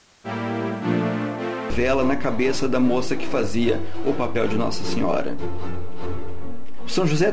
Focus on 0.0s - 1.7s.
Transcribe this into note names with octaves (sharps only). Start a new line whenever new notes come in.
A2 G3 A#3 E4 G4
A#2 F3 A3 D4
F3 A3 C4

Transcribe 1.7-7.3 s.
vela na cabeça da moça que fazia o papel de Nossa Senhora. São José